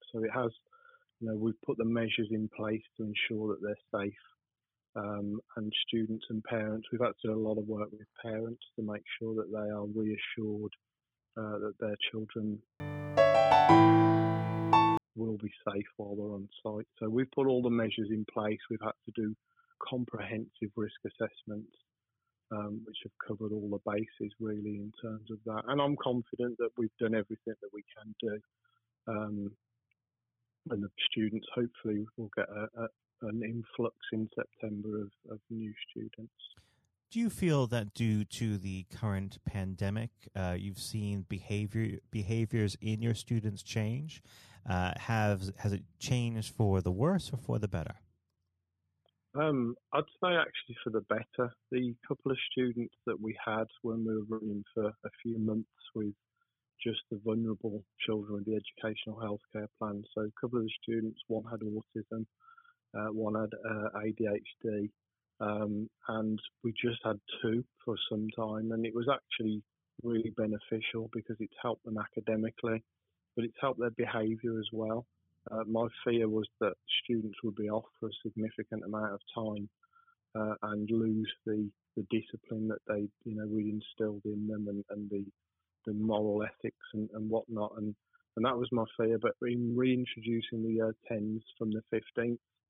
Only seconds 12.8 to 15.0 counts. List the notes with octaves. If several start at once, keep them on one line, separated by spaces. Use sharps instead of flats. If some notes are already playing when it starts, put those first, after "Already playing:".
Already playing: G2 D3 D5
C#5 E5
E5 G5
F#5 A5
A2 E3 G5 B5
A5 C#6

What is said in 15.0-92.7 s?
will be safe while they're on site. So we've put all the measures in place. We've had to do comprehensive risk assessments, um, which have covered all the bases really in terms of that. And I'm confident that we've done everything that we can do. Um, and the students hopefully will get a, a, an influx in September of, of new students. Do you feel that due to the current pandemic, uh, you've seen behavior behaviors in your students change? Uh, have has it changed for the worse or for the better? Um, I'd say actually for the better. The couple of students that we had when we were running for a few months with just the vulnerable children with the educational healthcare plan. So a couple of the students, one had autism, uh, one had uh, ADHD, um, and we just had two for some time, and it was actually really beneficial because it's helped them academically, but it's helped their behaviour as well. Uh, my fear was that students would be off for a significant amount of time uh, and lose the, the discipline that they, you know, we instilled in them and, and the the moral ethics and, and whatnot. And, and that was my fear. But in reintroducing the year 10s from the 15th,